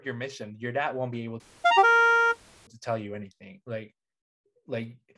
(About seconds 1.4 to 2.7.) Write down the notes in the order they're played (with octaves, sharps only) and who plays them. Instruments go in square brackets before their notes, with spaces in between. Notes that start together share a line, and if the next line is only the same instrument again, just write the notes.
[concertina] F5
A#5
G4
A#4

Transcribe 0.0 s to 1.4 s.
your mission, your dad won't be able